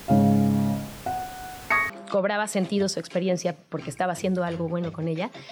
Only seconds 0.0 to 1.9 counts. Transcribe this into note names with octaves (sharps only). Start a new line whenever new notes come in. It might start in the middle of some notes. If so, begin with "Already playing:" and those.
G#2 C#3 F5
F#5
C#6 D#6 G#6 A#6 C#7